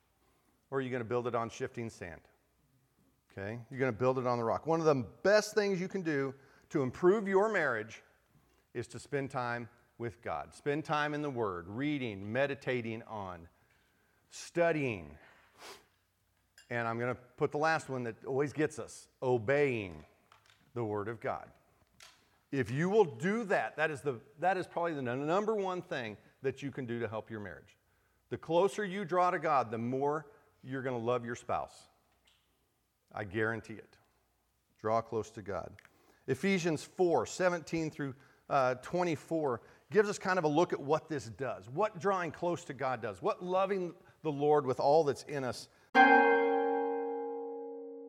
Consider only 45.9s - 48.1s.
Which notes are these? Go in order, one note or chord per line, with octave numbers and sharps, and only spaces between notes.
C#4 A#4 C5 G5 G#5 C6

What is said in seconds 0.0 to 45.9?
or are you going to build it on shifting sand? Okay? You're going to build it on the rock. One of the best things you can do to improve your marriage is to spend time with God. Spend time in the Word, reading, meditating on, studying. And I'm going to put the last one that always gets us obeying the Word of God. If you will do that, that is, the, that is probably the number one thing that you can do to help your marriage. The closer you draw to God, the more you're going to love your spouse. I guarantee it. Draw close to God. Ephesians 4 17 through uh, 24 gives us kind of a look at what this does, what drawing close to God does, what loving the Lord with all that's in us